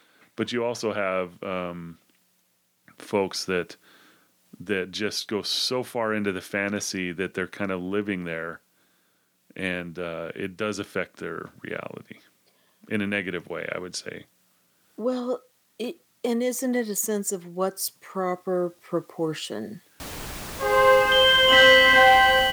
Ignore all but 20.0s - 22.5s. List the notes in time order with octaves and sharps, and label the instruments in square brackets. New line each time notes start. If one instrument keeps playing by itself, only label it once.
[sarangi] G#4 [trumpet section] C5
[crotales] G7
[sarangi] C4 [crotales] B6 F#7
[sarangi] G5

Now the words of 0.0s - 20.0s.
but you also have um, folks that that just go so far into the fantasy that they're kind of living there, and uh, it does affect their reality in a negative way. I would say. Well, it, and isn't it a sense of what's proper proportion?